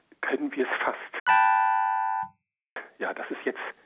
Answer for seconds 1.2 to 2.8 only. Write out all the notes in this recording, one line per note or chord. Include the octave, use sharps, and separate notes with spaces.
G5 A5 B5 F#6